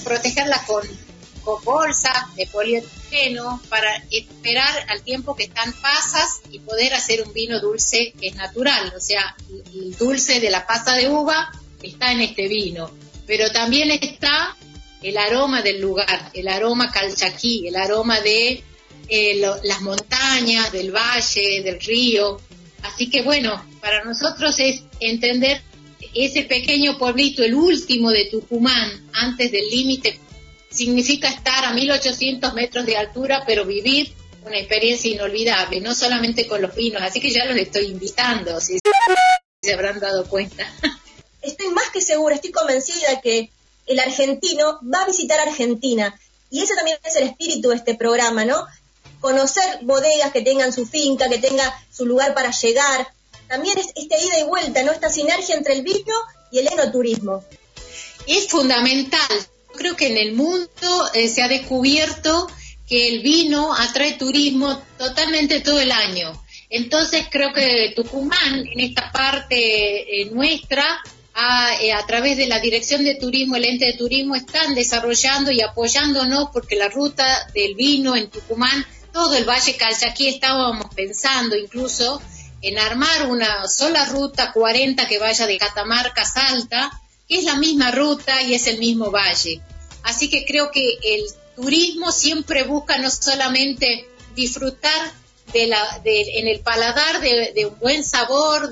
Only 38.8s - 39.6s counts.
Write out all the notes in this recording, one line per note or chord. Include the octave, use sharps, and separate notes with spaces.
G#4
G5
A#5
F#4
F#5